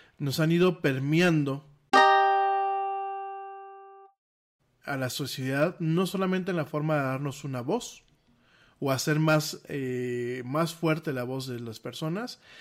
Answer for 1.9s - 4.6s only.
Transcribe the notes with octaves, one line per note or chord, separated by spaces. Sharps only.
G4 D#5 A#5